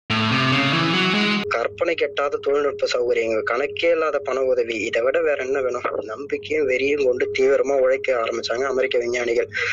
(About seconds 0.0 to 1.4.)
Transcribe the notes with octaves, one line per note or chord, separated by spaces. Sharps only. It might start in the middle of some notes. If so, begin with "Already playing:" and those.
A2
C3
C#3
E3
F#3
G#3